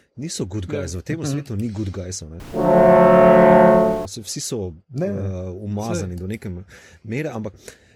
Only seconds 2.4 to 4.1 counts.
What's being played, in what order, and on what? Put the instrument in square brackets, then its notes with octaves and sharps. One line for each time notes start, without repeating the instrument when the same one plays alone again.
[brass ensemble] D3 F3 F#3 A3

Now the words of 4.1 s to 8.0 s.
Vsi so uh, umazani Vse. do neke mere, ampak.